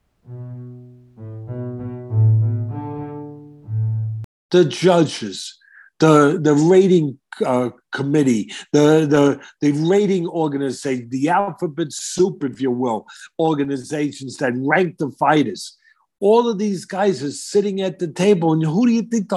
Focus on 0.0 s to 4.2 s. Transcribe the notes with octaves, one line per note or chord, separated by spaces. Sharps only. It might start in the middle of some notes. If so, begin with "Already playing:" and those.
B2
A2
B2
B2
A2
B2
D3
A2